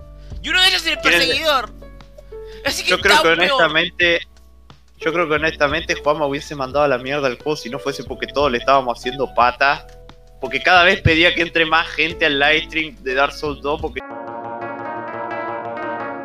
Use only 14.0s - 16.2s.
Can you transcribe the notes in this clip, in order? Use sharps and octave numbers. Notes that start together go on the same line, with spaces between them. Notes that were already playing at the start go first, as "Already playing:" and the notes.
Already playing: C#4
A#2
A#2
A#2
A#2 C#4
A#2
D#4
A#2
E4
A#2
A#2 E4
A#2
A#2
D#4
A#2
A#2 C#4